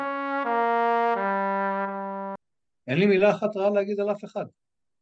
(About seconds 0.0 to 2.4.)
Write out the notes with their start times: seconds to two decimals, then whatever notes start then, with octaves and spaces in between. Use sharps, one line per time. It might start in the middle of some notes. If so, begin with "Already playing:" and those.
Already playing: C#4
0.45 A#3
1.16 G3
1.86 G3